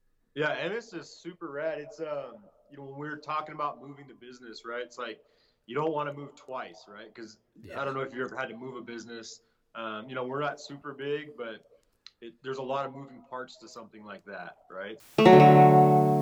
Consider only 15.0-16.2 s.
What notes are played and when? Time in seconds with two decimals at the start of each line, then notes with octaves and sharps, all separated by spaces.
15.18 A3
15.25 F#3
15.33 D3
15.40 F#3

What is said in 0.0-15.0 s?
yeah and this is super rad it's um you know when we were talking about moving the business right it's like you don't want to move twice, right? Because yeah. I don't know if you ever had to move a business. Um, you know, we're not super big, but it, there's a lot of moving parts to something like that, right?